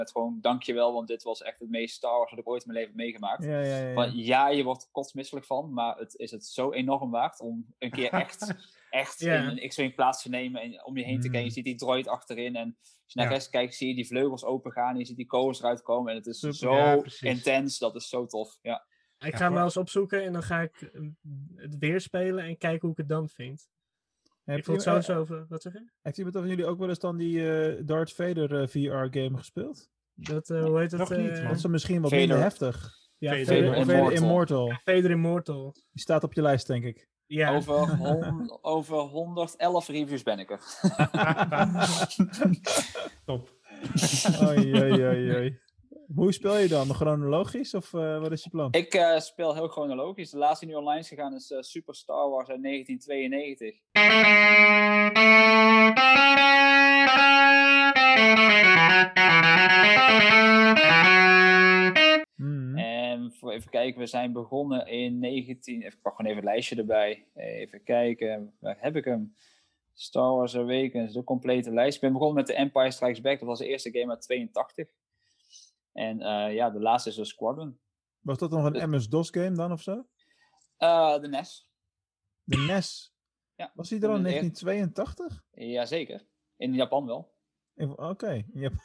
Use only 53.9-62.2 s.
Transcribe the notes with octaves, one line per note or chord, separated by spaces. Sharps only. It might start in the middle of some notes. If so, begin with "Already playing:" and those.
G#3
A3
G#3
A3
C4
C#4
C#4
C4
C#4
C4
A3
A3
G#3
F#3
E3
F#3
F#3
E3
E3
F#3
F#3
G#3
C4
A3
G#3
A3
D#4
D#3
E3
F#3
D#4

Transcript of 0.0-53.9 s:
Met gewoon dankjewel, want dit was echt het meest Star Wars dat ik ooit in mijn leven heb meegemaakt. Ja, ja, ja. Van, ja, je wordt kotsmisselijk van, maar het is het zo enorm waard om een keer echt, echt Ja. in een X-Wing plaats te nemen en om je heen te Mm. kijken. Je ziet die droid achterin en als je naar Ja. rechts kijkt, zie je die vleugels open gaan en je ziet die kogels eruit komen. En het is Super. zo intens, dat is zo tof. Ja. Ik ga hem wel eens opzoeken en dan ga ik eh, het weer spelen en kijken hoe ik het dan vind. Vond je- het over... Wat zeg je? Heeft iemand van jullie ook wel eens dan die eh, Darth Vader VR-game gespeeld? Dat, eh, hoe heet het? Nog niet, eh, man. Dat is misschien wat Vader. minder heftig. Ja, Vader Vader, Vader, Immortal. Vader Immortal. Die staat op je lijst, denk ik. Ja, Over, hon- over 111 reviews ben ik er. Top. Oei, oei, oei, oei. Hoe speel je dan? Chronologisch of eh, wat is je plan? Ik eh, speel heel chronologisch. De laatste die nu online is gegaan is eh, Super Star Wars uit 1992.